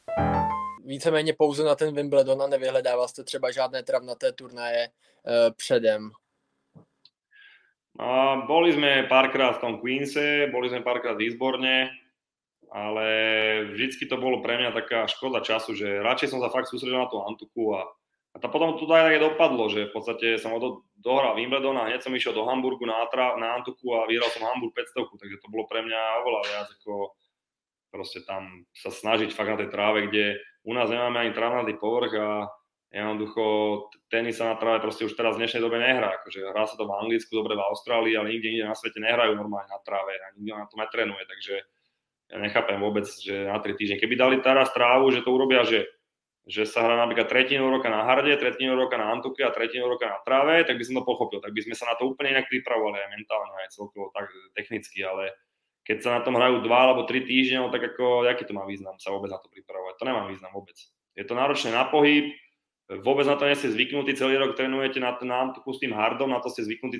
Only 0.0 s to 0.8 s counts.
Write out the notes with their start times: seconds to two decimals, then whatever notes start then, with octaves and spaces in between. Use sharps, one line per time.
0.08 E5
0.17 E1 E2 E3 G5
0.34 A5
0.50 C6